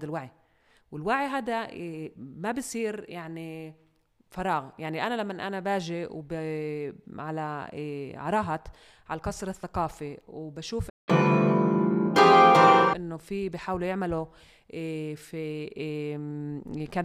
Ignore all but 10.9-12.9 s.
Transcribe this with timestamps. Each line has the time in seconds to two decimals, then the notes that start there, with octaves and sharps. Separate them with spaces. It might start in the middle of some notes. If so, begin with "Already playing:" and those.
11.09 A2 D3 E3 F3 G3 C4 B4
12.16 F2 A3 F4 G4 G#4 C5 G5 B5
12.55 A#2 E3 F#3 G4 A#4 C5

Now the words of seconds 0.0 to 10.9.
الوعي. والوعي هذا إيه، ما بصير يعني فراغ. يعني أنا لما أنا باجي وب... على إيه عراهت على القصر الثقافي وبشوف